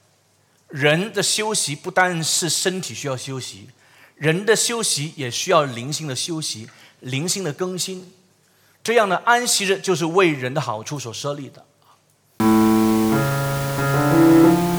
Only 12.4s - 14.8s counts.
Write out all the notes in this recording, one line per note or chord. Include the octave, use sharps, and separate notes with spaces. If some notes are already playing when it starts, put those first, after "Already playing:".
Already playing: A2
C#3
C#3
D3
E3
E3
F3